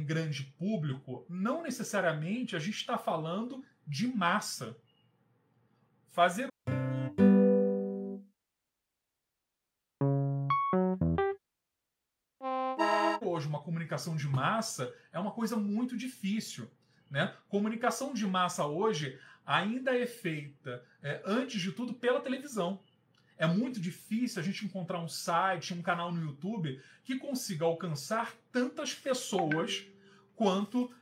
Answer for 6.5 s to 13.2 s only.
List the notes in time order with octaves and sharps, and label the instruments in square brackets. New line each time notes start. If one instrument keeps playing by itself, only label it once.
[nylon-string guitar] C3 D4
G3 B3
[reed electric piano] C#3
C#6
F#3
E2
G4
[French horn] C4
[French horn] G#3 [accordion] E4 A#5